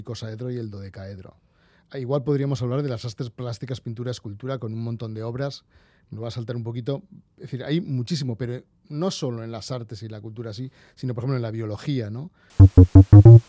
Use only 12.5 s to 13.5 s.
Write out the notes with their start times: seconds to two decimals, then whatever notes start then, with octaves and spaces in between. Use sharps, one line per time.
12.60 G2
12.77 F#2
12.95 G2
13.13 G#2
13.25 A#2